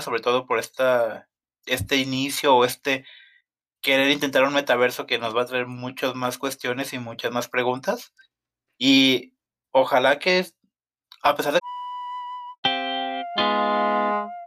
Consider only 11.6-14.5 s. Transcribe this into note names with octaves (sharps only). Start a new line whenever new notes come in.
B5
C4 G4 F5
G#3 B3 D#4 F4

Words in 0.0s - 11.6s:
sobre todo por esta, este inicio o este querer intentar un metaverso que nos va a traer muchas más cuestiones y muchas más preguntas. Y ojalá que, a pesar de